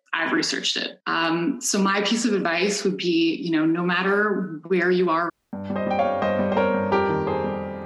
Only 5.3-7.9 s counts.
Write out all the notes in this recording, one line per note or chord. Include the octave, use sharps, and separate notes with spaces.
G2
G3
C5 D#5
G3 G5
C#5 F5
G2
G2 C5 D#5
G3
C5
G3 A#4 C#5
G2
F2 G4 A#4
D#3
F2 G#4 C5
G3